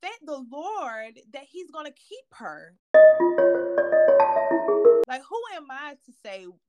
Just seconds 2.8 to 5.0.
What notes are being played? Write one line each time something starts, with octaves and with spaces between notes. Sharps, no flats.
D#5
F4
C#5
C5
D5
D#5
C#5
A5
E5
E4
G#4
A#4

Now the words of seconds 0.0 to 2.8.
Thank the Lord that He's gonna keep her.